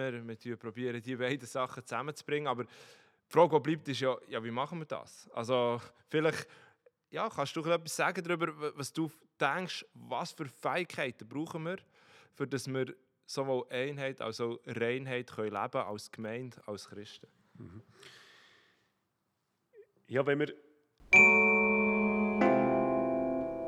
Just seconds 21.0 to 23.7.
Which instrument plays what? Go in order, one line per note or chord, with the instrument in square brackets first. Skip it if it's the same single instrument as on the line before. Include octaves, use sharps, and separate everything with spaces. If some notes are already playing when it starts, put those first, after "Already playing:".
[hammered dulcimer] F#3 A3 [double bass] G#3 [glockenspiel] D7 D#7
[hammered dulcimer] C3 E3 [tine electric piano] C4 F4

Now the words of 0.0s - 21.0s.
Wir, wir probieren, die beiden Sachen zusammenzubringen. Aber die Frage, die bleibt, ist ja, ja, wie machen wir das? Also vielleicht ja, kannst du etwas sagen darüber, was du denkst, was für Fähigkeiten brauchen wir, für dass wir sowohl Einheit als auch Reinheit können leben als Gemeinde, als Christen? Mhm. Ja, wenn wir